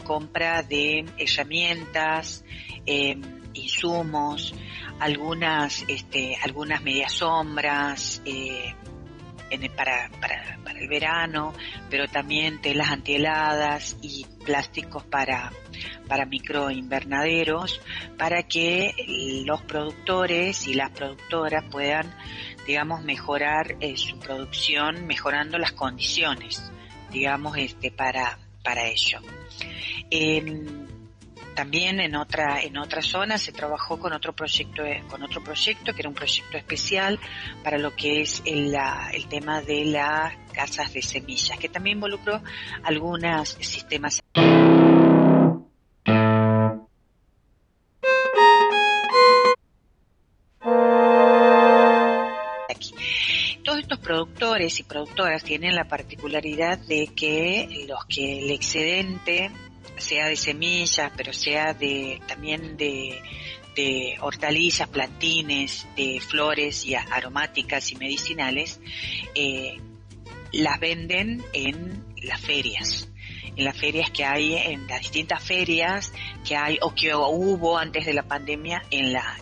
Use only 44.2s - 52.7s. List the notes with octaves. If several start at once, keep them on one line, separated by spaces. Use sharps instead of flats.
C3 E3
A2
C5
G#4 A#5
G#5
B4 C6
A#3 B4 C5 D#5 A5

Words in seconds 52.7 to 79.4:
aquí. Todos estos productores y productoras tienen la particularidad de que los que el excedente sea de semillas pero sea de también de de hortalizas, plantines, de flores y aromáticas y medicinales, eh, las venden en las ferias en las ferias que hay, en las distintas ferias que hay o que hubo antes de la pandemia en la,